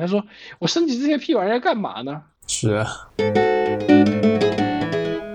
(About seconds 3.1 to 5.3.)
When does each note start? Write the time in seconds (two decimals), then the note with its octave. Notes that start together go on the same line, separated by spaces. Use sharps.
3.19 G#2 A4
3.35 F#4 A4
3.43 G#2
3.66 G#2
3.80 G#4
3.88 G#2 D4 F#4
4.06 A3
4.12 G#2
4.23 A3
4.35 F#3
4.41 E4 G#4
4.52 G#4
4.58 A2 D4 F#4
4.81 E3
4.92 E4 G#4
5.05 G#3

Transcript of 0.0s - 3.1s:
他说我升级这些屁玩意儿干嘛呢？是啊，